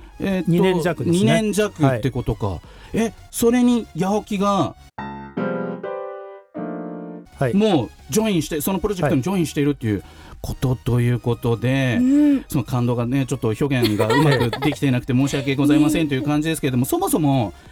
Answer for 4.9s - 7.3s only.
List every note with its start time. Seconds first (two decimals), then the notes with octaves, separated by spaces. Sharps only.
4.98 C#2 A5 A#6
5.37 C3 F3 G3 G#3 B3 C4
5.83 G4 B4 C5 D5
6.54 F3 A3 A#3 D4 D#4